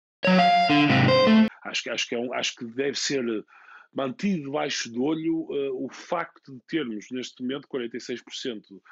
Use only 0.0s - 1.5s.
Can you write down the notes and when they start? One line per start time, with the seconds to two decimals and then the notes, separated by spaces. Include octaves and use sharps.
0.25 F#3 C#5
0.39 F5
0.70 D3
0.89 G#2 C3
1.08 C5
1.27 A3